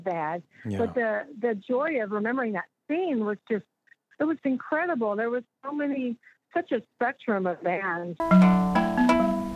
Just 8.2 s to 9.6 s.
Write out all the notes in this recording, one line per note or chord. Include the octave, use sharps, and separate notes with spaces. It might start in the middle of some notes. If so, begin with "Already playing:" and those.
Already playing: E4
F#3
D3
A3 E4
B3
E4
G3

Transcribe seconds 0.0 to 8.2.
bad. Yeah. But the the joy of remembering that scene was just it was incredible. There was so many such a spectrum of bands